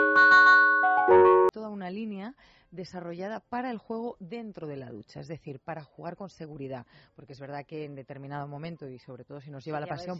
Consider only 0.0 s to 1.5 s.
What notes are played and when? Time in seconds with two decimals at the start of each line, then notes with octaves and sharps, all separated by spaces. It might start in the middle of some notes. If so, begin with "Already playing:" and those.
Already playing: D#4 G#4 C#5 C#6 F#6
0.16 C#6 F#6
0.31 C#6 F#6
0.46 C#6 F#6
0.83 F#5
0.97 G#5
1.08 F#4 A#4 C#5 A#5
1.25 C#6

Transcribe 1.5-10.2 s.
toda una línea desarrollada para el juego dentro de la ducha, es decir, para jugar con seguridad, porque es verdad que en determinado momento y sobre todo si nos lleva la pasión